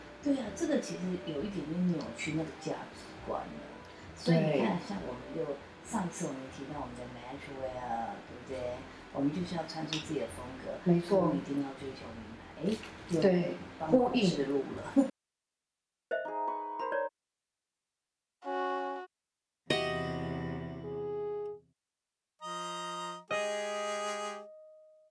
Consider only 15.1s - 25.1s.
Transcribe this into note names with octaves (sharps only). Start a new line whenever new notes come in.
C5 D#5 E5
D#4 G#4
B4 C#6
A#4 C5 B5
C#5 D5
C#4 F#4
E2 C3 E4 F#4 G4 D#5
G#4
F3 D#5 A#5
G#3 G4 G#4 D#5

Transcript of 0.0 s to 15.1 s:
对啊，这个其实有一点点扭曲那个价值观了。所以你看，像我们就 上次我们提到我们的 Matchwear，对不对？我们就是要穿出自己的风格，没错我们一定要追求。对呼应指路了。